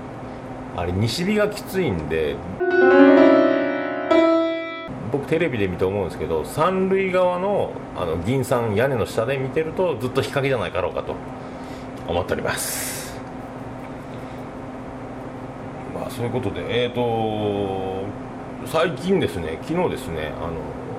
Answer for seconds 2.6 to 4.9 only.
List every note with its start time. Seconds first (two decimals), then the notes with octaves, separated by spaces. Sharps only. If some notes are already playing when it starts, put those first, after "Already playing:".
Already playing: F4 F#4
2.71 F#4
2.81 C4
2.91 C#4
2.99 D4
3.07 D#4
3.17 E4
4.11 E4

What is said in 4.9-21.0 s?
僕テレビで見て思うんですけど三塁側のあの銀さん屋根の下で見てるとずっと日陰じゃないかろうかと思っております。まあそういうことでえっ、ー、と最近ですね昨日ですねあの